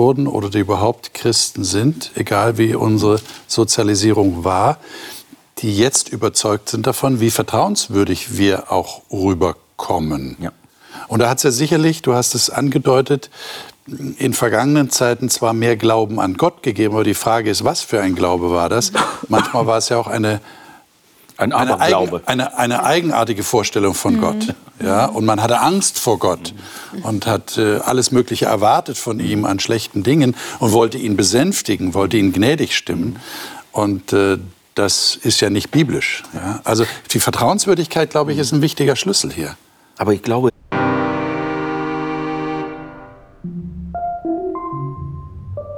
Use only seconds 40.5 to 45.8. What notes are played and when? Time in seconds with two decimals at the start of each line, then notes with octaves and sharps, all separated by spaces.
40.72 G2 C3 D#3 G4
43.44 F3
43.61 D2
43.95 F5
44.25 E4
44.38 F#4
44.55 C6
44.72 C#3
44.97 E2
45.17 C#2
45.28 F#2
45.41 G2
45.57 D5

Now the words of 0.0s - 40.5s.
wurden oder die überhaupt Christen sind, egal wie unsere Sozialisierung war, die jetzt überzeugt sind davon, wie vertrauenswürdig wir auch rüberkommen. Ja. Und da hat es ja sicherlich, du hast es angedeutet, in vergangenen Zeiten zwar mehr Glauben an Gott gegeben, aber die Frage ist, was für ein Glaube war das? Manchmal war es ja auch eine, ein eine, eigen, eine, eine, eigenartige Vorstellung von mhm. Gott. Ja? Und man hatte Angst vor Gott und hat äh, alles Mögliche erwartet von ihm an schlechten Dingen und wollte ihn besänftigen, wollte ihn gnädig stimmen. Und äh, das ist ja nicht biblisch. Ja? Also die Vertrauenswürdigkeit, glaube ich, ist ein wichtiger Schlüssel hier. Aber ich glaube,